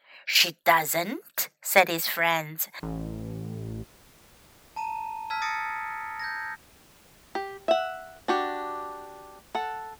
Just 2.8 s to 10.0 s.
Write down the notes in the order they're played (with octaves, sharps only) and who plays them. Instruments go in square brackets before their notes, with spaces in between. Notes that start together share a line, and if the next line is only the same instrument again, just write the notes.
[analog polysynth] A1
[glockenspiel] A5 A#5 D#7
A5 E6 F6 G#6 B6
D#6 A6 A#6 C#7 D7
G6 G#6 A#6
[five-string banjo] G4
E5 F#5
D4 F#4 G4
A4 F#5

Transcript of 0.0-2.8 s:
She doesn't," said his friends.